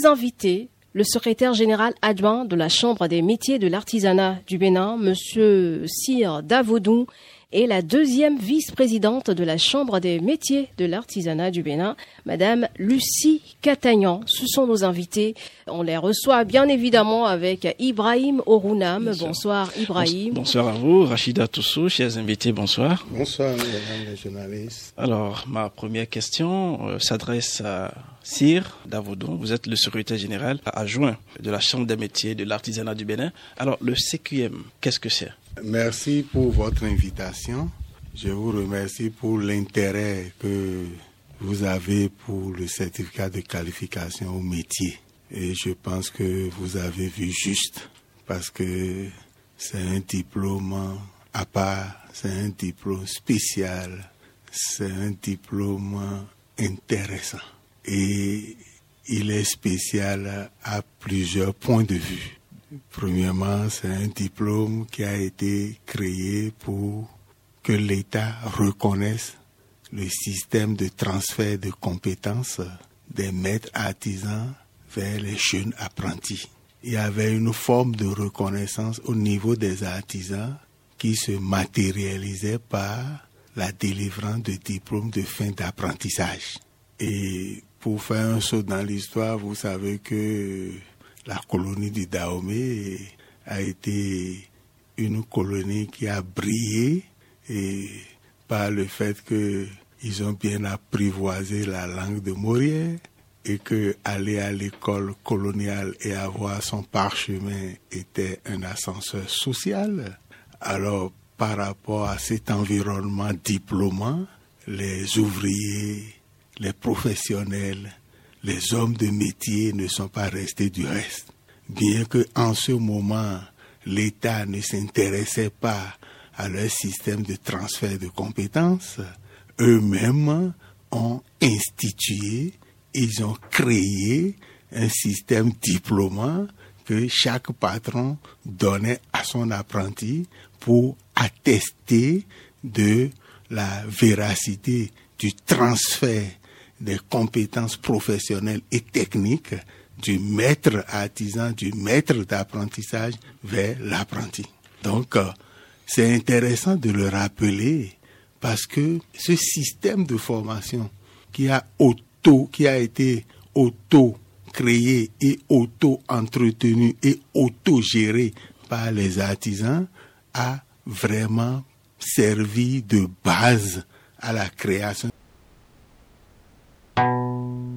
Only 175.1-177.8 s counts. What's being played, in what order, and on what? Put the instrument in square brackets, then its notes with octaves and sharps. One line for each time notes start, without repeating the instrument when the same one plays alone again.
[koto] B2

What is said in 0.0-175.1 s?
invités le secrétaire général adjoint de la Chambre des métiers de l'artisanat du Bénin, Monsieur Sir Davodou, et la deuxième vice-présidente de la Chambre des métiers de l'artisanat du Bénin, Madame Lucie Catagnan. Ce sont nos invités. On les reçoit bien évidemment avec Ibrahim Orounam. Bonsoir Ibrahim. Bonsoir à vous, Rachida Toussou, chers invités, bonsoir. Bonsoir mesdames les journalistes. Alors, ma première question euh, s'adresse à Sire Davodon, vous êtes le secrétaire général adjoint de la Chambre des métiers de l'artisanat du Bénin. Alors, le CQM, qu'est-ce que c'est? Merci pour votre invitation. Je vous remercie pour l'intérêt que vous avez pour le certificat de qualification au métier. Et je pense que vous avez vu juste parce que c'est un diplôme à part, c'est un diplôme spécial, c'est un diplôme intéressant et il est spécial à plusieurs points de vue. Premièrement, c'est un diplôme qui a été créé pour que l'État reconnaisse le système de transfert de compétences des maîtres artisans vers les jeunes apprentis. Il y avait une forme de reconnaissance au niveau des artisans qui se matérialisait par la délivrance de diplômes de fin d'apprentissage. Et pour faire un saut dans l'histoire, vous savez que la colonie du Dahomey a été une colonie qui a brillé et par le fait qu'ils ont bien apprivoisé la langue de Morière et que aller à l'école coloniale et avoir son parchemin était un ascenseur social. Alors, par rapport à cet environnement diplômant, les ouvriers, les professionnels, les hommes de métier ne sont pas restés du reste. Bien que en ce moment, l'État ne s'intéressait pas à leur système de transfert de compétences, eux-mêmes ont institué, ils ont créé un système diplômant que chaque patron donnait à son apprenti pour attester de la véracité du transfert des compétences professionnelles et techniques du maître artisan, du maître d'apprentissage vers l'apprenti. Donc, euh, c'est intéressant de le rappeler parce que ce système de formation qui a auto, qui été auto créé et auto entretenu et auto géré par les artisans a vraiment servi de base à la création